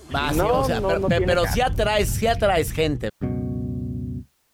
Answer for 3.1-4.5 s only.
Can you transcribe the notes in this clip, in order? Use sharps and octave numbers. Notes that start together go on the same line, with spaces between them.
C#2 F#2 B2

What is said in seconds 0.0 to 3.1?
Va, sí, no, o sea, no, pero, no pero, pero sí atraes, sí atraes gente,